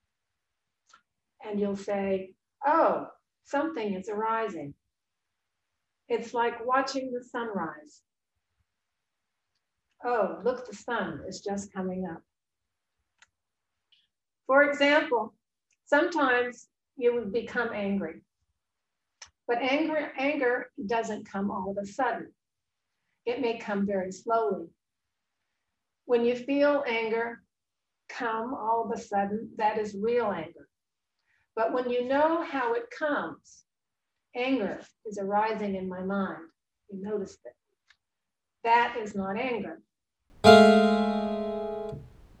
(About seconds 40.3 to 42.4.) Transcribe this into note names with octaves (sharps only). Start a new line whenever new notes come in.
G#3 A3 F5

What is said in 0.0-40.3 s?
And you'll say, Oh, something is arising. It's like watching the sunrise. oh, look, the sun is just coming up. For example, sometimes you would become angry, but anger, anger doesn't come all of a sudden. It may come very slowly. When you feel anger come all of a sudden, that is real anger. But when you know how it comes, anger is arising in my mind. You notice that. That is not anger.